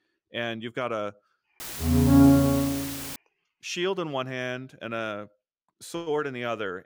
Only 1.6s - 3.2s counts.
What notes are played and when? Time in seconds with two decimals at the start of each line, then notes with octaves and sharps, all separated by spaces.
1.77 E2 C#3
2.07 C#4